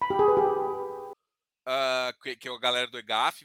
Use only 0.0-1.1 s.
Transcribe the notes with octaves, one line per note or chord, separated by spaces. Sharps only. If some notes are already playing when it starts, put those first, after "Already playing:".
B5
G4
G#4
B4
G4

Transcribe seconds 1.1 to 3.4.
uh, que, que, é a galera do EGAF.